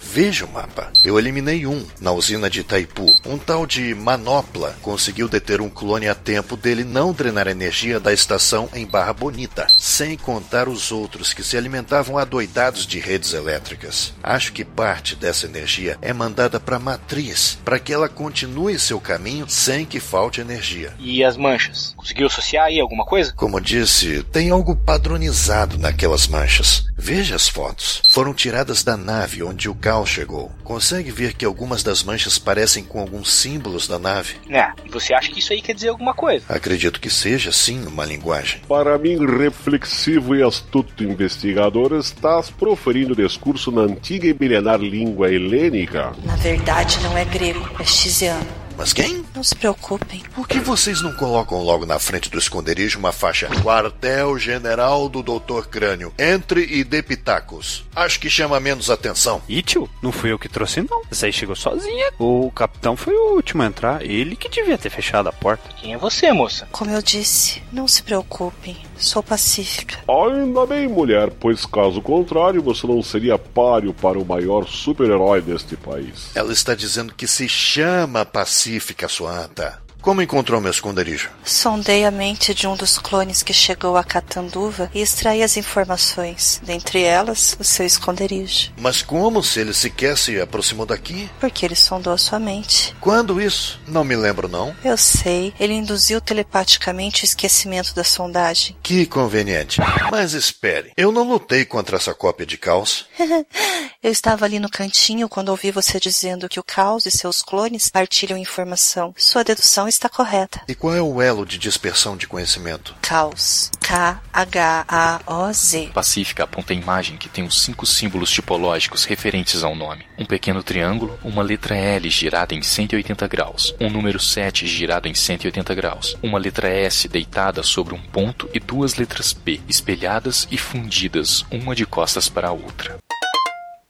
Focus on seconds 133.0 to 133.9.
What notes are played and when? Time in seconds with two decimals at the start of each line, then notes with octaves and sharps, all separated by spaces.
133.10 A#5
133.22 F#5
133.34 C6
133.46 F5